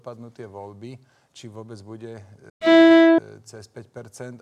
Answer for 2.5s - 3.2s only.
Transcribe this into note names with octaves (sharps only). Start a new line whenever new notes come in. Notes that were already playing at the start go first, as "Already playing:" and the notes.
E4